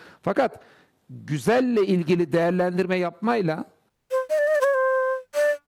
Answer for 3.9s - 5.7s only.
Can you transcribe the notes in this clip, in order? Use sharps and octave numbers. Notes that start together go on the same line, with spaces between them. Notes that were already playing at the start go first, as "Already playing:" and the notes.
C5
D#5
D5
D#5
D5
C5
C#5
C5
D5